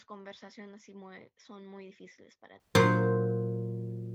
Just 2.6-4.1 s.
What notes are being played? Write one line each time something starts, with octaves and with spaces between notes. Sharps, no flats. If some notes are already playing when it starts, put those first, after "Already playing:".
A#2 F#3 C5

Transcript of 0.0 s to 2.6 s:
conversaciones son muy difíciles para